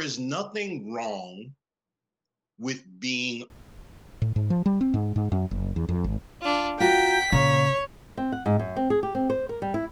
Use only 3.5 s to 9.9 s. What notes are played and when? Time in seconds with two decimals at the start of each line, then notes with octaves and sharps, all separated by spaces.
4.22 A2
4.36 G#2
4.50 F3
4.66 G3
4.81 C4
4.94 G#2
5.16 G#2
5.32 F#2
5.51 F#1
5.76 E2
5.89 F2
6.04 G#1
6.41 D4 F4
6.80 F4 F#4 A#4 G5 B6
7.32 A#2 C#3 C#5
8.17 C4
8.32 F#5
8.46 G#2
8.59 F#2
8.76 C4
8.90 G#4
9.03 G4
9.15 C4
9.30 C5
9.49 A#4
9.62 G3
9.74 E4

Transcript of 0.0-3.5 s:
is nothing wrong with being